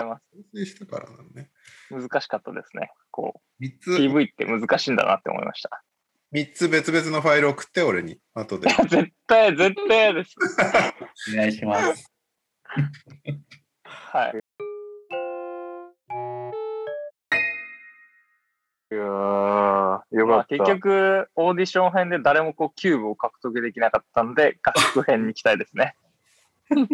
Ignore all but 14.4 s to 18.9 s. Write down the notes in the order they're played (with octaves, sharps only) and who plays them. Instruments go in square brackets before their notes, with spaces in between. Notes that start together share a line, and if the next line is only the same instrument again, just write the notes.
[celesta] G#4
[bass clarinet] F4 [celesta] C5 G5 E7
[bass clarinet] B2 [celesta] G#5
[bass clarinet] A4
[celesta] D5
[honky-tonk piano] A#6 C7 D#7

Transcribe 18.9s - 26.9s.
やー、よまあ、かった。結局、オーディション編で誰もこう、キューブを獲得できなかったんで、合宿編に期待ですね。